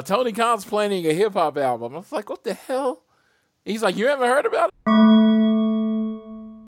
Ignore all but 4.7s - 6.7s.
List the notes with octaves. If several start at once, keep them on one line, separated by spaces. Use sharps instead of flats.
A3 C#6